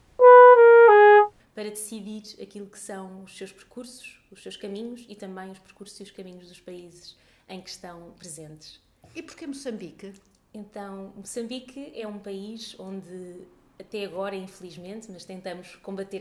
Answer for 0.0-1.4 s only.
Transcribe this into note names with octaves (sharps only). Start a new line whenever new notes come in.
B4
A#4
G#4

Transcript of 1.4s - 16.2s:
para decidir aquilo que são os seus percursos, os seus caminhos e também os percursos e os caminhos dos países em que estão presentes. E porquê Moçambique? Então, Moçambique é um país onde até agora, infelizmente, mas tentamos combater